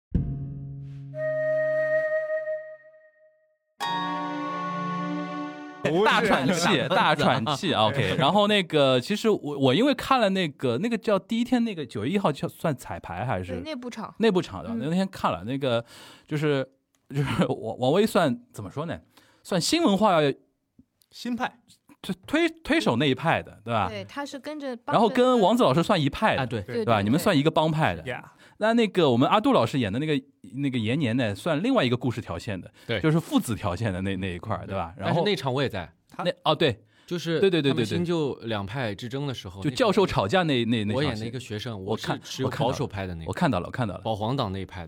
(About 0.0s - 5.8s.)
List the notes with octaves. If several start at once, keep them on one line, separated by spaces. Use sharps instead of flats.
C#3
D#5
D3 F3 D4 F#4 G#5 A#5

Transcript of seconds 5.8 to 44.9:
大喘气，大喘气。OK，然后那个，其实我我因为看了那个那个叫第一天那个九月一号叫算彩排还是内部场，内部场的？嗯那天看了那个，就是就是王王威算怎么说呢？算新文化新派，推推推手那一派的，对吧？对，他是跟着，然后跟王子老师算一派的，啊，对，对对吧？你们算一个帮派的。呀，那那个我们阿杜老师演的那个那个延年呢，算另外一个故事条线的，对就是父子条线的那那一块，对吧？然后那场我也在，那哦对，就是对对对对对。新旧两派之争的时候，就教授吵架那那那场戏。我演的一个学生，我看是保守派的那个，我看到了，我看到了，保皇党那一派的。